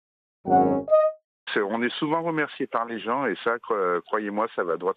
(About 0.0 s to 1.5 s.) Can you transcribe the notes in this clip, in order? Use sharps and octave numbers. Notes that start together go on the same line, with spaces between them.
G#1 F#2 F#3 C#4 F#5
D#5